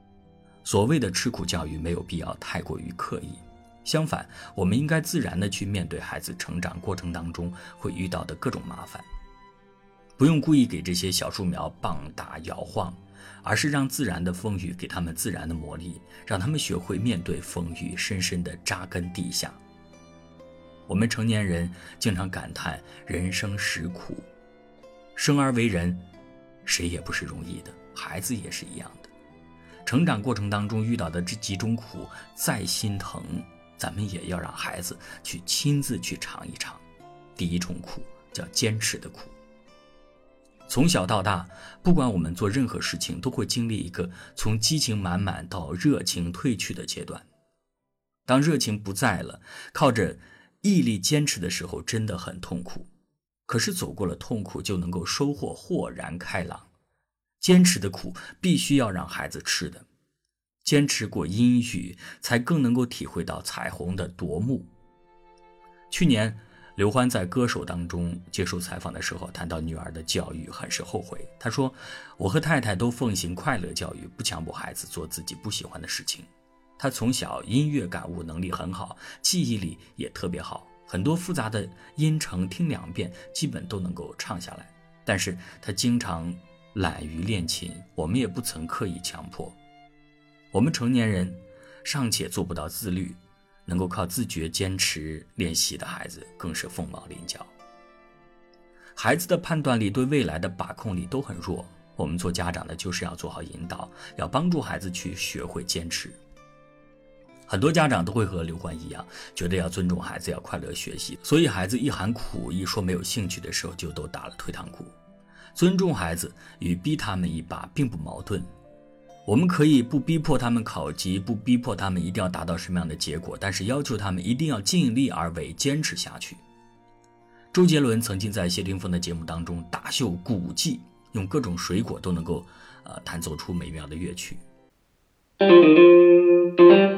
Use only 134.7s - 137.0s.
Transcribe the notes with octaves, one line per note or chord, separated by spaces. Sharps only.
G3
F3
D#3
F3
F3
G3